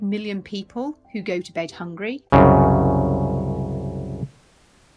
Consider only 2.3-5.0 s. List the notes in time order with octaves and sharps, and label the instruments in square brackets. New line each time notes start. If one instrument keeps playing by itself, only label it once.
[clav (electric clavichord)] C2 F#2 C#3